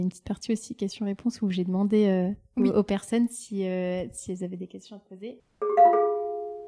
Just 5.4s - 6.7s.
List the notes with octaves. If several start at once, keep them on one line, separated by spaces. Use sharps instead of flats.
G#4
G4
F5
F4
G#4